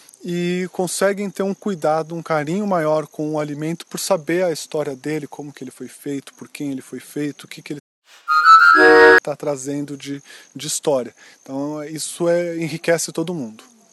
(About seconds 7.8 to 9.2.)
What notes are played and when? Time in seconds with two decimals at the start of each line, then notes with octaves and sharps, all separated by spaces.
8.29 D#6 F6
8.44 E6 F#6
8.60 F6 G6
8.74 D#4 F#4 A#4 F#6 G#6